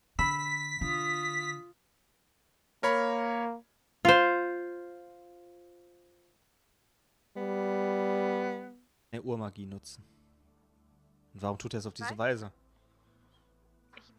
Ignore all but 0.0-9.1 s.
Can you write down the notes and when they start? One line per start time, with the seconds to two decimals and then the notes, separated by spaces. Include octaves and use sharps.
0.19 D3 B5 E6 B6
0.81 D3 F4 D#6
2.83 A#3 A#4 C#5 B5
4.05 F4 C5
7.37 G3 B3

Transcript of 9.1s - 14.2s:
er Urmagie nutzen? Und warum tut er es auf diese Weise? Ich